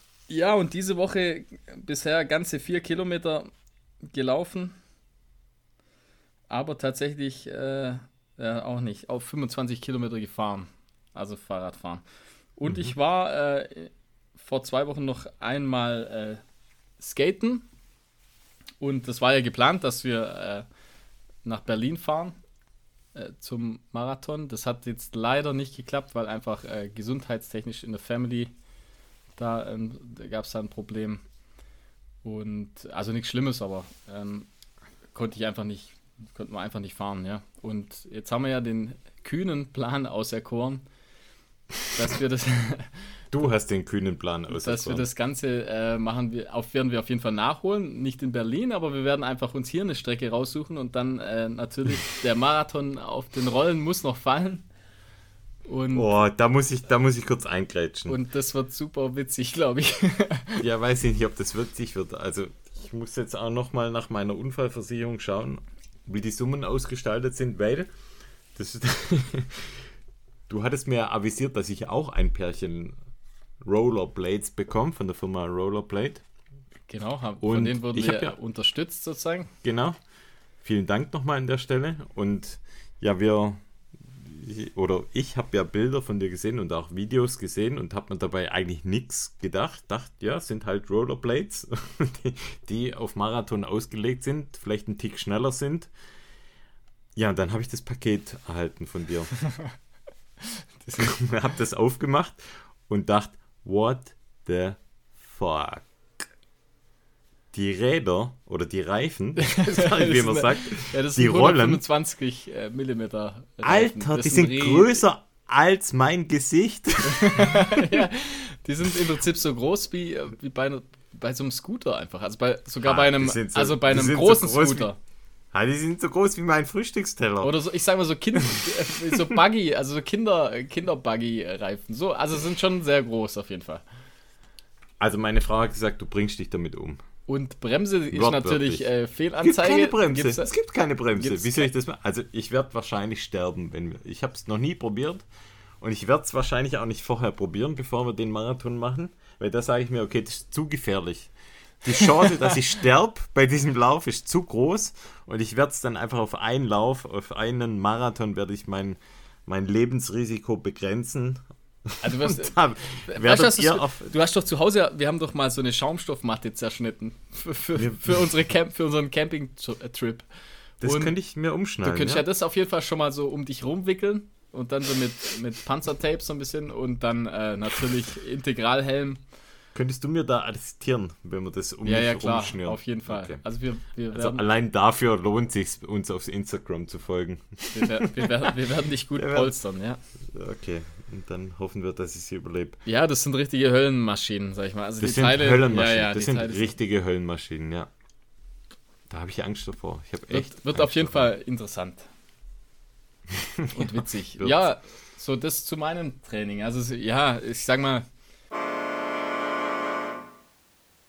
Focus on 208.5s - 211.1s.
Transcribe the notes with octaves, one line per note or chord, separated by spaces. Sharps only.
B2 F3 G#3 A3 D4